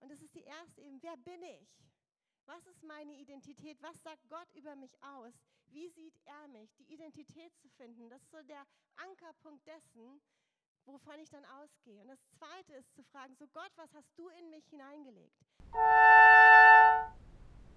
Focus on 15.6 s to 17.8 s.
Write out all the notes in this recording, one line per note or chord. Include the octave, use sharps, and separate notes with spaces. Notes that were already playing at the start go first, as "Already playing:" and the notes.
A4 F#5 A5